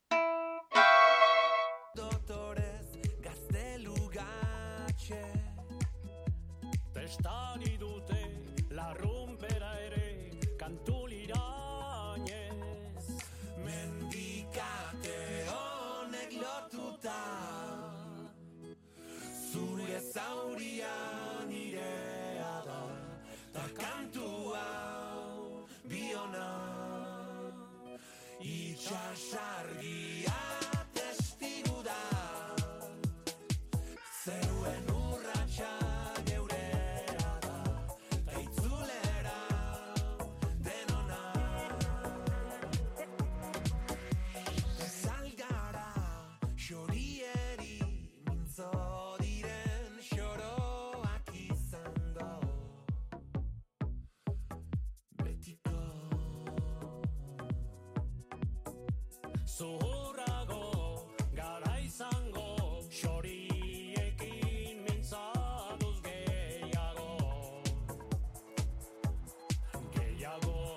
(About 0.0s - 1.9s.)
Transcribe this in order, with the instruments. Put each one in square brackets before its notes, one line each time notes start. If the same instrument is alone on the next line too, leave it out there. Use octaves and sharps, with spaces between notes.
[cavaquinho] E4
[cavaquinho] B4 F5 G5 [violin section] E5 C#6